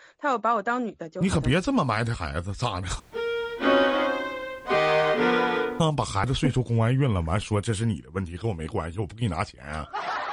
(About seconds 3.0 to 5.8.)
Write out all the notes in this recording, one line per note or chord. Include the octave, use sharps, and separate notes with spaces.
A#4
C4 C#4 D#4 F4 F#4 B4
C5
D#3 G4 D#5 F#5 C6
D3 F3 B3 A#4 B4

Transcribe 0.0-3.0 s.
他要把我当女的就你可别这么埋汰孩子，咋的？